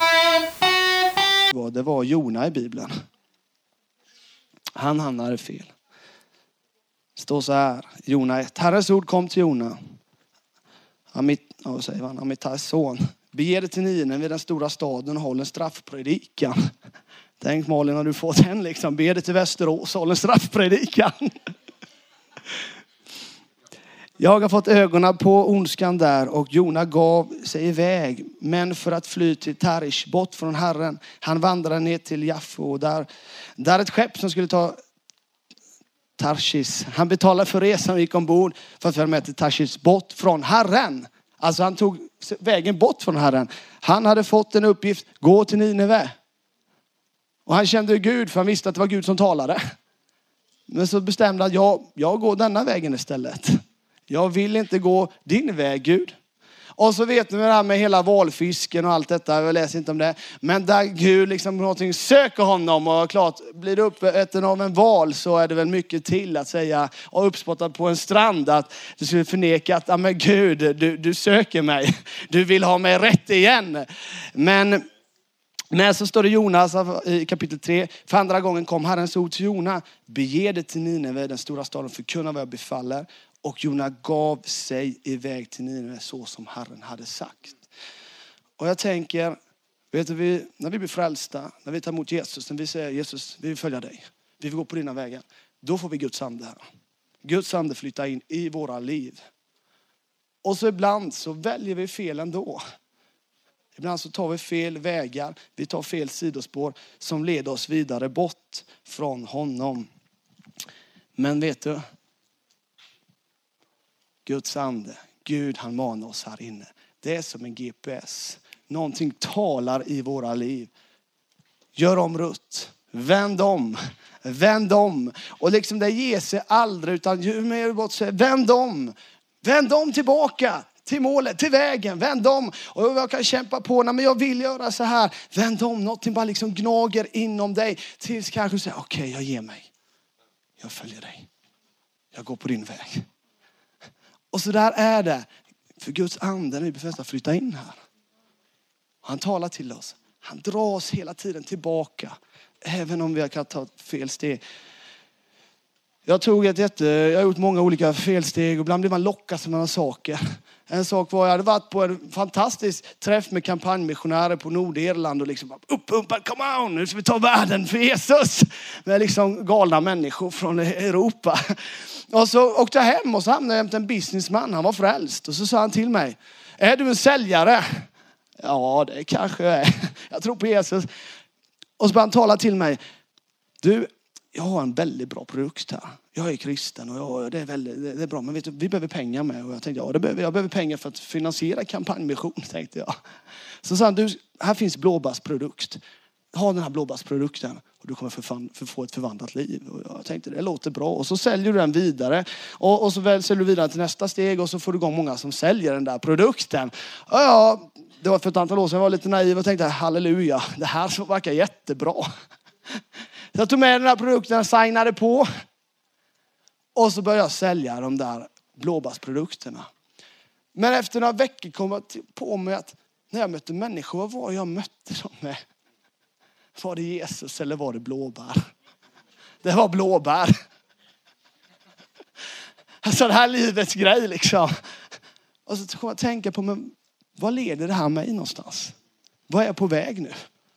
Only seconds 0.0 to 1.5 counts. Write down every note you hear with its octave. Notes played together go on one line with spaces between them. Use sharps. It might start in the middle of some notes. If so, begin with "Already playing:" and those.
Already playing: E4
F#4
G4